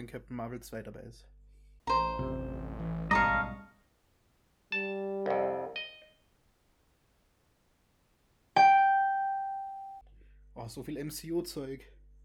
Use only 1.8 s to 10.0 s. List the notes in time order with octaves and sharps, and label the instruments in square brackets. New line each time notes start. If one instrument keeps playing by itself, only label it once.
[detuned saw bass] A1 [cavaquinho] C5 A#5
[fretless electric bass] D1 F2 C3
E3
[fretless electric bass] B1 G#2 G3 [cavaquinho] C#5 A5 A#5 [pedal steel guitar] D#5 F5
[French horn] G3 [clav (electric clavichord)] A5
[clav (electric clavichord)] C2 F2
D#5
[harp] G5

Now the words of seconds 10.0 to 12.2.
Oh, so viel MCU-Zeug.